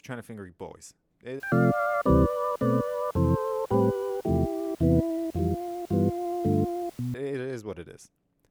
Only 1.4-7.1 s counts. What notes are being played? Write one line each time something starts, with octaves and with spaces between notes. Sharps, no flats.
G5
C3 F3 A3 D5 F5
D2 C3 E3 G3 C4 B4 D5
B2 A3 C4 B4 D5
F2 C3 E3 A4 C5
A2 G3 C4 G4 B4
E2 C3 F3 A3 E4 G4
E2 C3 E3 B3 E4
F2 E3 G3 F4
G2 E3 G3 B3 F4
G2 D3 A3
B2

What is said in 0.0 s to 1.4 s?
or trying to finger boys. It,